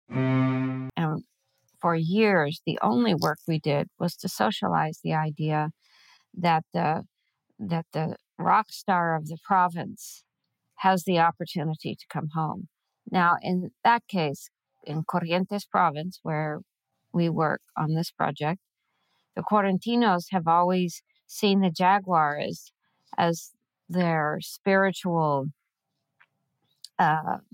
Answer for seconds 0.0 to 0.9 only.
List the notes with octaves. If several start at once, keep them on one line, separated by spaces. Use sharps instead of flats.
C3